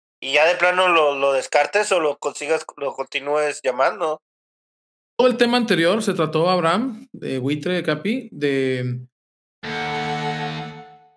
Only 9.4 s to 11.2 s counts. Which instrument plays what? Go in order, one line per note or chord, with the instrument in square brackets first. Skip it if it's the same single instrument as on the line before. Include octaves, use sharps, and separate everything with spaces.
[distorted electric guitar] D#2 [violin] A4 F#5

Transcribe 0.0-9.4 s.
Y ya de plano lo, lo descartes o lo consigas, lo continúes llamando. Todo el tema anterior se trató, Abraham, de Buitre, de Capi, de